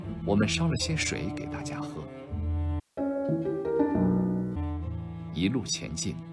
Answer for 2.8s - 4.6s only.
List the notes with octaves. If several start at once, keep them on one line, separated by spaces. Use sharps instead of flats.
C#4
E3
G4
A#4
D4
B1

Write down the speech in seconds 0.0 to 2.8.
我们烧了些水给大家喝。